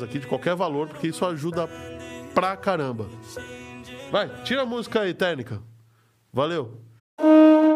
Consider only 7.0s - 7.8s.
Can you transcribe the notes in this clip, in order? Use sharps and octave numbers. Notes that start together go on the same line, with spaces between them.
D#4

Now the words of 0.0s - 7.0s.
aqui de qualquer valor, porque isso ajuda pra caramba. Vai, tira a música aí, técnica. Valeu.